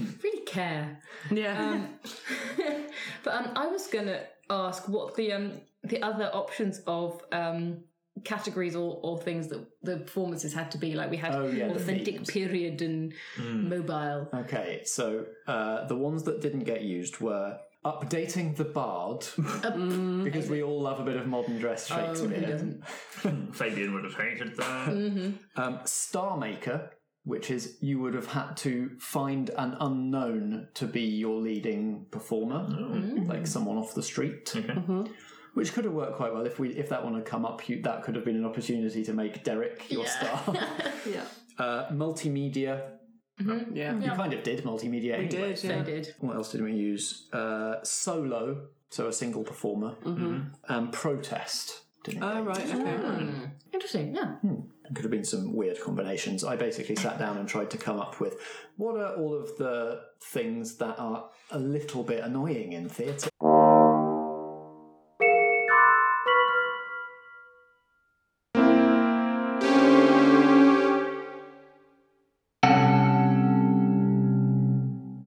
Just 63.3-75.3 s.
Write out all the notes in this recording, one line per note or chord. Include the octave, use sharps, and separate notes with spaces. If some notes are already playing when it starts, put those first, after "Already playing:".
D#2
G#4 A#4 F5 C#7 E7
B5 C6 D6 E6 F#6 A6
B4 B5 C#6 F6 B6 F#7
F6
A#3 C4 E4
D3 C#4 G4 C5
C2 C3 C#4 A4 F#5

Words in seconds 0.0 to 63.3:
really care. Yeah. Um, but um, I was gonna ask what the um the other options of um categories or, or things that the performances had to be. Like we had Oh, yeah, authentic themes. period and mobile. Okay, so uh, the ones that didn't get used were updating the bard because we all love a bit of modern dress Oh, Shakespeare. doesn't? Fabian would have hated that. um, Star Maker, which is you would have had to find an unknown to be your leading performer, like someone off the street. Which could have worked quite well if we if that one had come up. You, that could have been an opportunity to make Derek your star. yeah. uh, multimedia. Mm-hmm. Oh, yeah. You kind of did multimedia. We anyway. did, They yeah. did. What else did we use? Uh, solo, so a single performer, mm-hmm. Mm-hmm. and protest. Oh, get right, used. okay. Ah, hmm. Interesting. Yeah. Hmm. Could have been some weird combinations. I basically sat down and tried to come up with what are all of the things that are a little bit annoying in theatre.